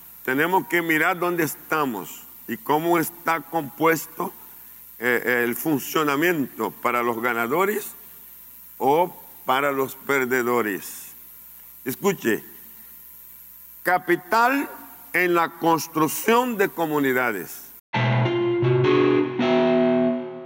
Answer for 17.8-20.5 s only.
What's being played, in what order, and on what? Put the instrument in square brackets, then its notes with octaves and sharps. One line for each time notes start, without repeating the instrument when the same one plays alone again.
[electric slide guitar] B2 G#3 A3 C5 E5 A5
F4
C3 F#4
D4 F#4 G#4
B3 F#4 E5